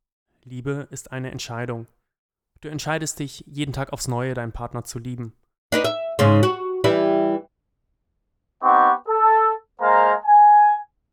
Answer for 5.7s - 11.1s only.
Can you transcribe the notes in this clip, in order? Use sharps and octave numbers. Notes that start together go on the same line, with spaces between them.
D4 D#4 B4
E5
G#2 C#3
F#4
E3 G3 E4
B3 C4 D#4 G4 F#5 C#6
A4
G#3 A#3 C5 F5 A#5
G#5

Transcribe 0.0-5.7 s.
Liebe ist eine Entscheidung. Du entscheidest dich jeden Tag aufs Neue, deinen Partner zu lieben